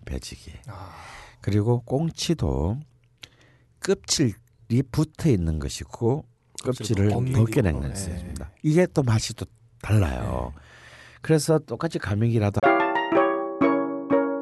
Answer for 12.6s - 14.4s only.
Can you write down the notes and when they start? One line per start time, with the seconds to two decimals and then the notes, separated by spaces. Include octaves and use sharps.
12.63 E4 G4 C#5 F5
12.80 A5
12.95 A#5
13.12 E4 G4 C#5
13.61 C#4 E4 A#4 C#5 C#6
14.10 C#4 E4 A#4 C#5 C#6